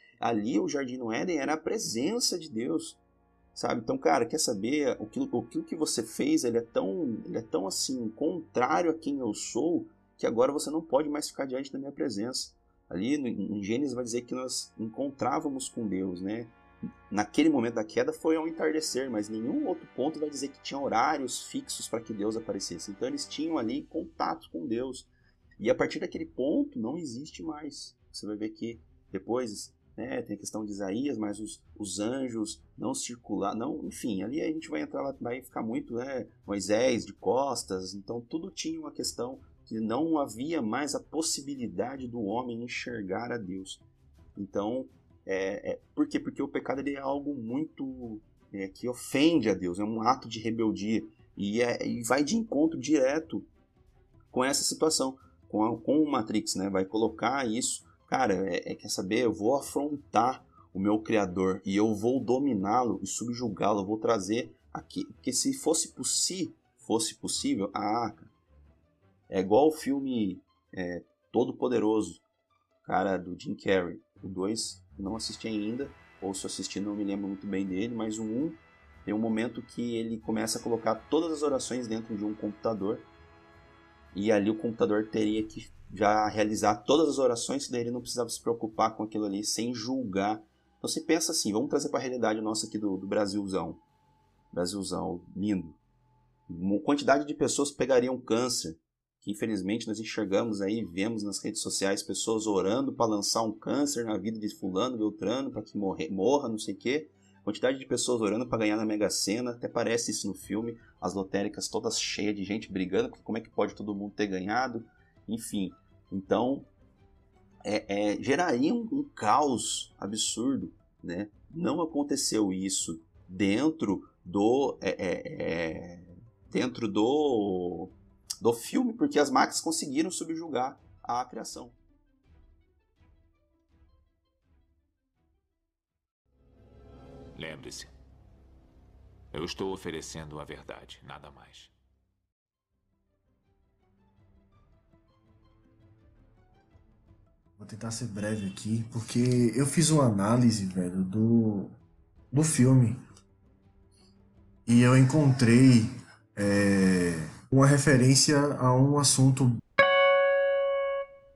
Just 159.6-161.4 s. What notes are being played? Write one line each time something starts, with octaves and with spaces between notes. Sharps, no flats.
C#5 F#5